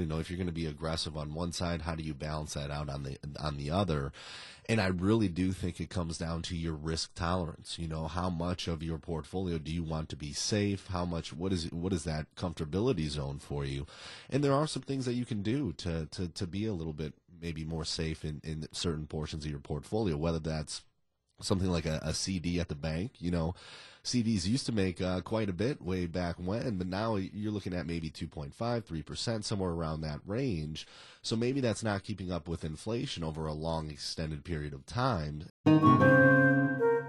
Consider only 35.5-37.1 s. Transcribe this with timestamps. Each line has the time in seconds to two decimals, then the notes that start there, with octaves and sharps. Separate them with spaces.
35.66 D#3 D#4
35.82 D2 C3 C#6
36.00 C#3 C4 C5
36.79 A#4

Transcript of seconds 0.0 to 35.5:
You know, if you're going to be aggressive on one side, how do you balance that out on the on the other? And I really do think it comes down to your risk tolerance. You know, how much of your portfolio do you want to be safe? How much? What is what is that comfortability zone for you? And there are some things that you can do to to to be a little bit maybe more safe in, in certain portions of your portfolio, whether that's something like a, a CD at the bank. You know, CDs used to make uh, quite a bit way back when, but now you're looking at maybe 2.5, 3%, somewhere around that range. So maybe that's not keeping up with inflation over a long extended period of time.